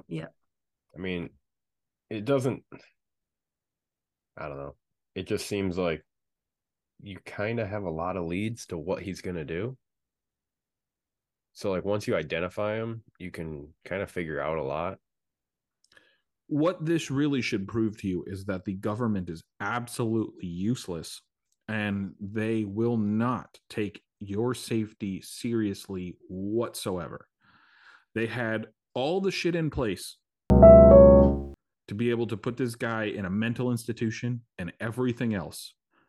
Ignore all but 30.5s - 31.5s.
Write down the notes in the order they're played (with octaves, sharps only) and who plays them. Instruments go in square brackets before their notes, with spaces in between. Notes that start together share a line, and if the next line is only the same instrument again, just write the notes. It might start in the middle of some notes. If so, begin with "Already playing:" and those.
Already playing: [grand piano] C#2 B2 F#3
E5
C#5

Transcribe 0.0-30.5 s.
Yeah. I mean, it doesn't. I don't know. It just seems like you kind of have a lot of leads to what he's going to do. So, like, once you identify him, you can kind of figure out a lot. what this really should prove to you is that the government is absolutely useless and they will not take your safety seriously whatsoever. They had all the shit in place